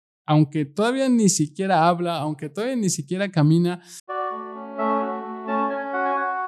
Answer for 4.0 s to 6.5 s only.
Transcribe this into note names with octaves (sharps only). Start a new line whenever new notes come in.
F#4 D5
A3
C#4
A3 E5
F#4
A3
C#4 A5
C#4 G#5
F#4 F#5
G#5
F#4 F#5